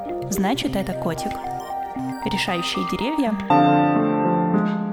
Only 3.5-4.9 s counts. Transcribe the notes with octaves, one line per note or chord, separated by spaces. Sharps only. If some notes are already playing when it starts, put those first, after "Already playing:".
Already playing: D3 F3 C4 F5 A5
D3
A3
F3
G#3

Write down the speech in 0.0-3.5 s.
Значит, это котик. Решающие деревья–